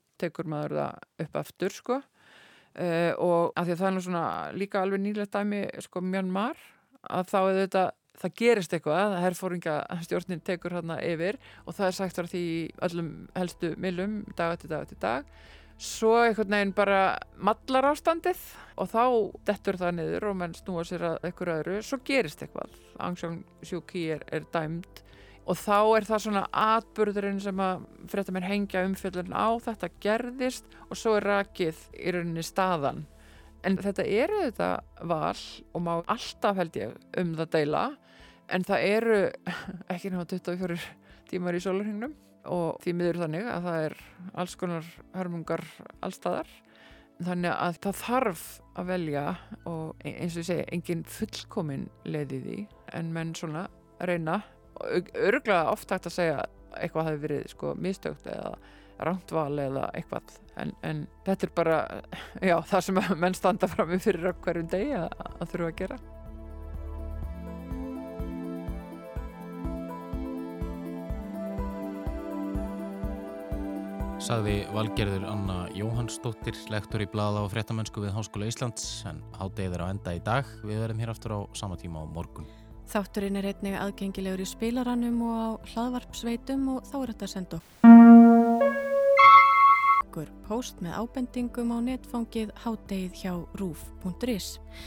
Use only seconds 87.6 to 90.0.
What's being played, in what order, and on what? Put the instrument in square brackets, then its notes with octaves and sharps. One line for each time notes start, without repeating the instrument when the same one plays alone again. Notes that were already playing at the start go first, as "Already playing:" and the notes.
[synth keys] A#3
C#5
C#6 E6 C7